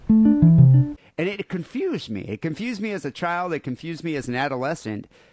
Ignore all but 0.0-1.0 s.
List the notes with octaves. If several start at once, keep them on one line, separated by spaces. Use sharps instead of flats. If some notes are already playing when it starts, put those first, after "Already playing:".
A3
D4
E3
C3
D4